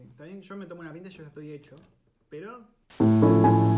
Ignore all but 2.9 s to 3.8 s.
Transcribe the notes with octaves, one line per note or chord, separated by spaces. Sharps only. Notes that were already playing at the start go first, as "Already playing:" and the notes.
A2
F3 A3 C#4 E4
A2 G#5